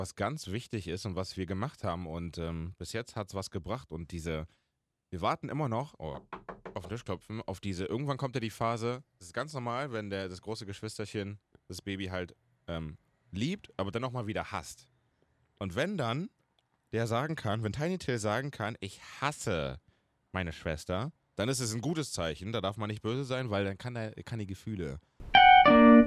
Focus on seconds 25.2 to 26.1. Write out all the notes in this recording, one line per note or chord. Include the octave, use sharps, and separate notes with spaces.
F#5 G5
A#3 D4 D5